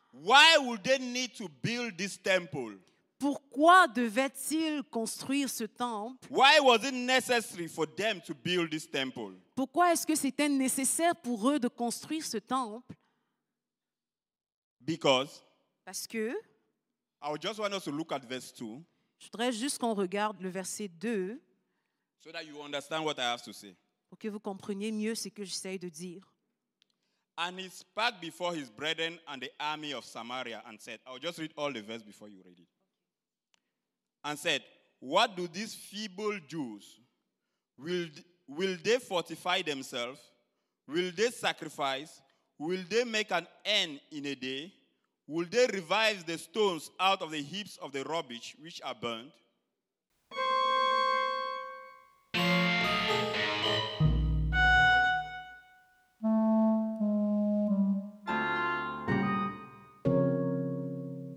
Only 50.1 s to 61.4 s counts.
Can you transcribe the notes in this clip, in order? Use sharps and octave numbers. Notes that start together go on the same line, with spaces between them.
C5 C#6
F3 A3 C5 C#5 F5
B1 D#5
B2 G#4 A4
G#2
A2 G#3 B5 C6
A#1 D#3
F#5
A3
G#3
G3
D2 C4 F4 A5
C6
A#2 C#3 G3 G4 F#5 A#5
D#6
C#3 F3 C4 A#4 C#5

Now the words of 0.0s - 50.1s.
Why would they need to build this temple? Pourquoi devaient-ils construire ce temple? Why was it necessary for them to build this temple? Pourquoi est-ce que c'était nécessaire pour eux de construire ce temple? Because Parce que, I would just want us to look at verse 2 je voudrais juste qu'on regarde le verset 2 so that you understand what I have to say. pour que vous compreniez mieux ce que j'essaye de dire. And he spake before his brethren and the army of Samaria and said, I'll just read all the verse before you read it. And said, What do these feeble Jews? Will, will they fortify themselves? Will they sacrifice? Will they make an end in a day? Will they revive the stones out of the heaps of the rubbish which are burned?